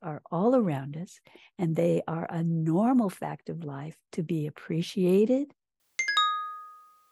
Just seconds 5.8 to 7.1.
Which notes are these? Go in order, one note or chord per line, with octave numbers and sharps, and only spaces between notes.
C7
G#6
D#6